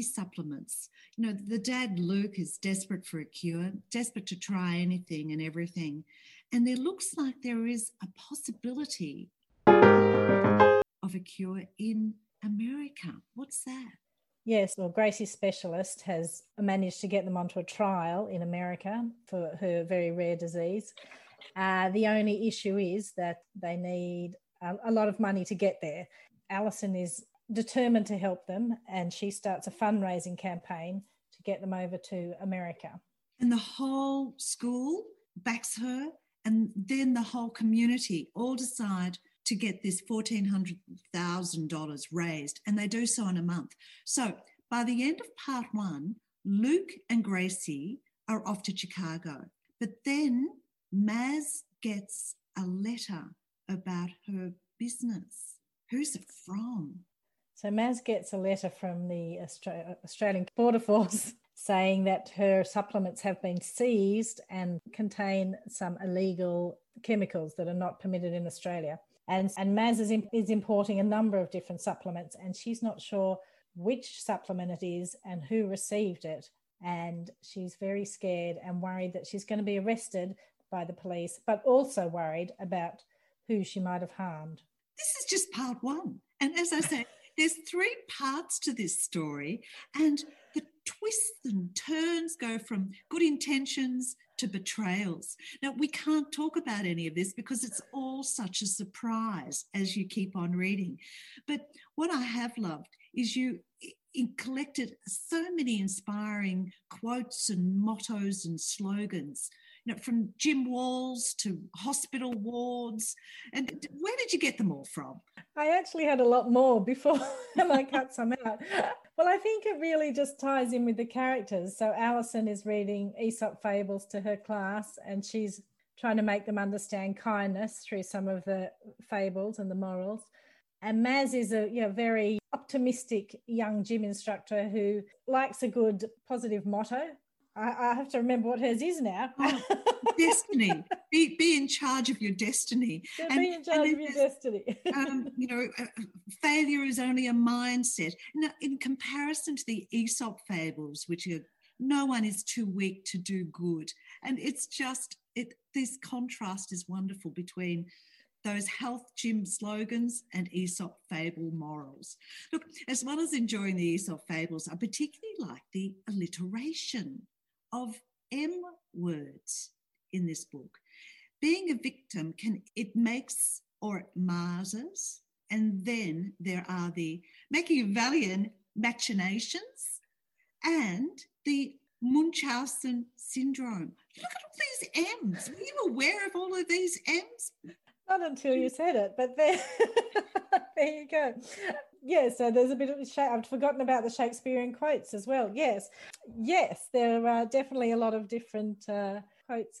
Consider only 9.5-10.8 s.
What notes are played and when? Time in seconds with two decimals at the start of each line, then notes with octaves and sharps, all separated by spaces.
9.67 G3 F4 G#4
9.82 G#2 G4 A#4
9.98 G#2
10.14 G#2
10.29 G3
10.44 G#2
10.60 G#4 C5